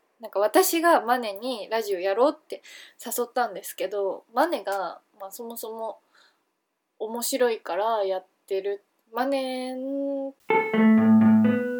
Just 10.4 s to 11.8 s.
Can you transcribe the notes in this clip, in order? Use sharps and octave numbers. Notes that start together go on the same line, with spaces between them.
A4
A3
A2
A2
B3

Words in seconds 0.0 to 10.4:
なんか私がマネにラジオやろうって誘ったんですけどマネが、まあ、そもそも面白いからやってる。マネ